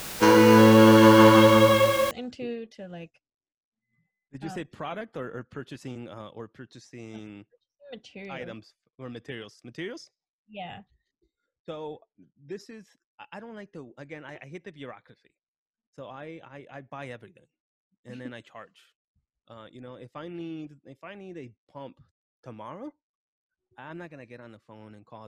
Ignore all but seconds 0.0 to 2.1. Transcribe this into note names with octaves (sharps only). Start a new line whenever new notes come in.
A2 B4
C#5